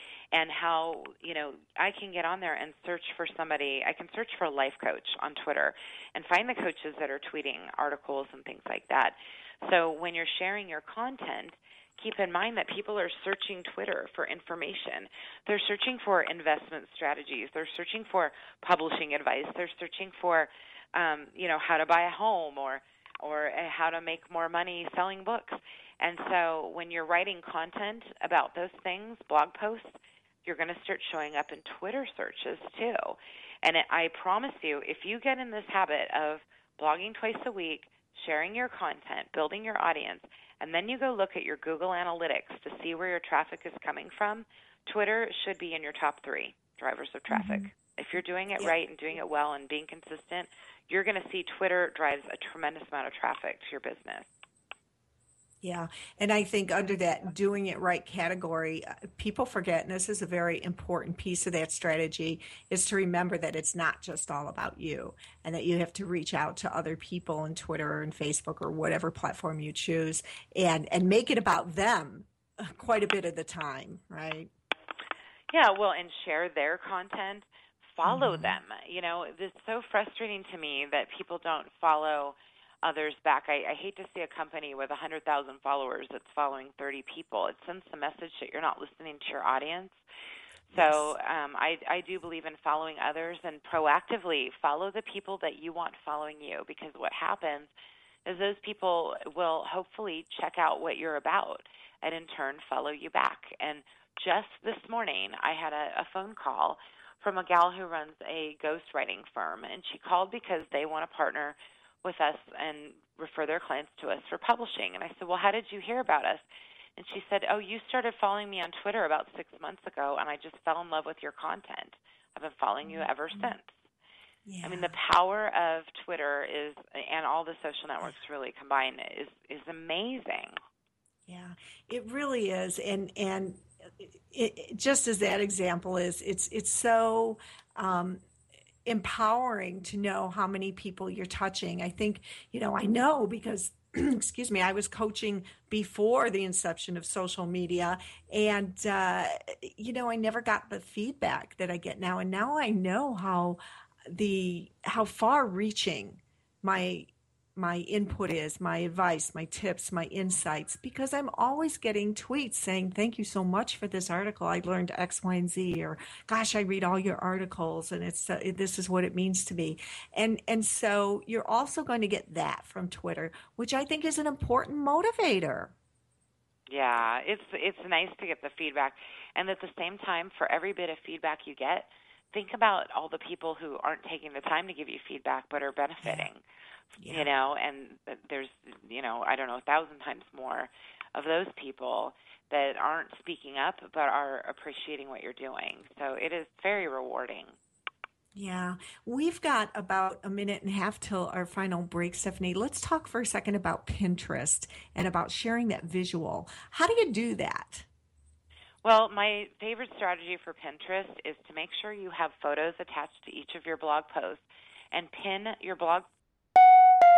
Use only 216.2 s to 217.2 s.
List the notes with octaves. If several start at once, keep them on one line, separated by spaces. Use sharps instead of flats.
F#5
F5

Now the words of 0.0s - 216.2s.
and how you know I can get on there and search for somebody. I can search for a life coach on Twitter and find the coaches that are tweeting articles and things like that. So when you're sharing your content keep in mind that people are searching Twitter for information. They're searching for investment strategies. They're searching for publishing advice. They're searching for, um, you know, how to buy a home or or uh, how to make more money selling books. And so when you're writing content about those things, blog posts, you're going to start showing up in Twitter searches too. And I promise you, if you get in this habit of blogging twice a week, sharing your content, building your audience, and then you go look at your Google Analytics to see where your traffic is coming from, Twitter should be in your top three drivers of traffic. Mm-hmm. If you're doing it yeah. right and doing it well and being consistent, you're going to see Twitter drives a tremendous amount of traffic to your business. Yeah. And I think under that doing it right category, uh, people forget, and this is a very important piece of that strategy, is to remember that it's not just all about you and that you have to reach out to other people on Twitter and Facebook or whatever platform you choose and, and make it about them quite a bit of the time, right? Yeah. Well, and share their content, follow mm-hmm. them. You know, it's so frustrating to me that people don't follow others back. I, I hate to see a company with 100,000 followers that's following 30 people. It sends the message that you're not listening to your audience. So um, I, I do believe in following others and proactively follow the people that you want following you because what happens is those people will hopefully check out what you're about and in turn follow you back. And just this morning, I had a, a phone call from a gal who runs a ghostwriting firm, and she called because they want to partner with us and refer their clients to us for publishing. And I said, Well, how did you hear about us? And she said, Oh, you started following me on Twitter about six months ago, and I just fell in love with your content. I've been following you ever mm-hmm. since. Yeah. I mean, the power of Twitter is, and all the social networks really combined, is is amazing. Yeah, it really is, and and it, it, just as that example is, it's it's so um, empowering to know how many people you're touching. I think you know I know because excuse me, I was coaching before the inception of social media, and uh, you know, I never got the feedback that I get now, and now I know how the how far reaching my my input is, my advice, my tips, my insights, because I'm always getting tweets saying, thank you so much for this article. I learned X, Y, and Z, or gosh, I read all your articles and it's, uh, this is what it means to me. And, and so you're also going to get that from Twitter, which I think is an important motivator. Yeah, it's, it's nice to get the feedback. And at the same time, for every bit of feedback you get, think about all the people who aren't taking the time to give you feedback but are benefiting. Yeah yeah. you know, and there's, you know, I don't know, a thousand times more of those people that aren't speaking up but are appreciating what you're doing. So it is very rewarding. Yeah, we've got about a minute and a half till our final break, Stephanie. Let's talk for a second about Pinterest and about sharing that visual. How do you do that? Well, my favorite strategy for Pinterest is to make sure you have photos attached to each of your blog posts and pin your blog